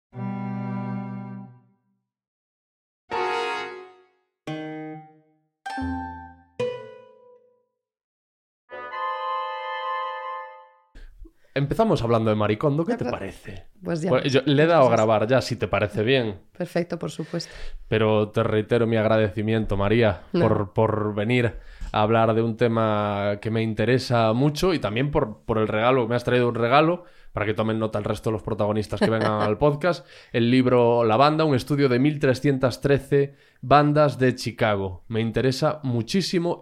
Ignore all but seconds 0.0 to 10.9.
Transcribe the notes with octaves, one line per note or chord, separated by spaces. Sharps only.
B2 G3
C#4 F4 F#4 G#4 A#4 A5
D#3
G5 A5
E2 C4
B4
D2 B3
B4 C5 D#5 A5 B5 C6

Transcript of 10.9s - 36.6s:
Empezamos hablando de Maricondo, ¿qué te parece? Pues ya. Pues yo le he dado a grabar ya, si te parece bien. Perfecto, por supuesto. Pero te reitero mi agradecimiento, María, No. por, por venir a hablar de un tema que me interesa mucho y también por, por el regalo. Me has traído un regalo para que tomen nota el resto de los protagonistas que vengan al podcast. El libro La Banda, un estudio de 1313 bandas de Chicago. Me interesa muchísimo.